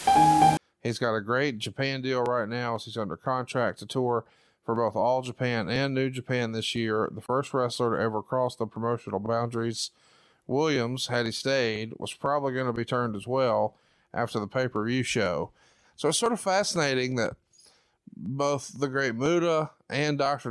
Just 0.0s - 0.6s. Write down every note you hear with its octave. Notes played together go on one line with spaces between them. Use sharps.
G5
D#3 G#5
D#3 G5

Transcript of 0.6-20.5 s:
He's got a great Japan deal right now as he's under contract to tour for both All Japan and New Japan this year. The first wrestler to ever cross the promotional boundaries. Williams, had he stayed, was probably going to be turned as well after the pay per view show. So it's sort of fascinating that both the Great Muta and Dr.